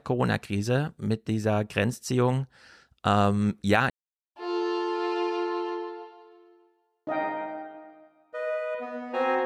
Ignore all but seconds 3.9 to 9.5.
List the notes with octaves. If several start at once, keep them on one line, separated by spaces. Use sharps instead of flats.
F4 A4
D#4 D#5 F5 G5
B4 D#5
B3
C4 F#4 C5 G#5 A#5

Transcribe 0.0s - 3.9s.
Corona-Krise mit dieser Grenzziehung Ähm, ja,